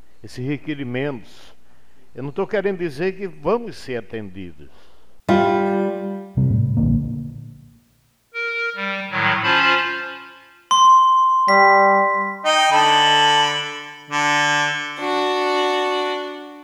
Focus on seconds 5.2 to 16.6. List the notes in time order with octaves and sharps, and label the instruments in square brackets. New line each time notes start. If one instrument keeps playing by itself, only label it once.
[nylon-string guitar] G3 [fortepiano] F4
[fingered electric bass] C3 G3
A2
A#1 A#2 D3 A#3
[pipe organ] A#4
G3
A2 D#3 F#3
C#4 F4 C5 A5 B5
[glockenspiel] C6
[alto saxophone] G3 [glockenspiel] B6
[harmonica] D#4 D#5 G5
D3 A4 B5
D3
[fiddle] D4 F#4